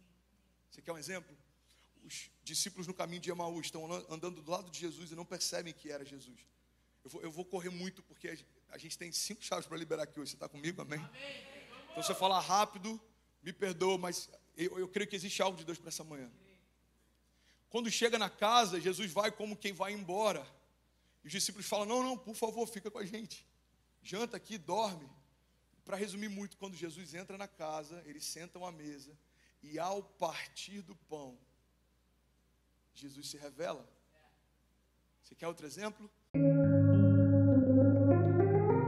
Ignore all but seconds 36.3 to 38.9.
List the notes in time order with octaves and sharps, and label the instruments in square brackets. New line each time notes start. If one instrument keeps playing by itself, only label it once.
[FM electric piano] D#3 [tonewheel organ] C#4
[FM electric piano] G#2
G3
G#2
[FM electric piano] G#2 [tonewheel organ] C4
[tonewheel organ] C4
[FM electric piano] G#2 [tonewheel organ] C#4
[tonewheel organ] C#4
[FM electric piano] D#3 [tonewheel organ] F4
[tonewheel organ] F4
[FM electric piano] D#3 [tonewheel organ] G4
[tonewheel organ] G#4
[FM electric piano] C3 [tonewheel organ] A#4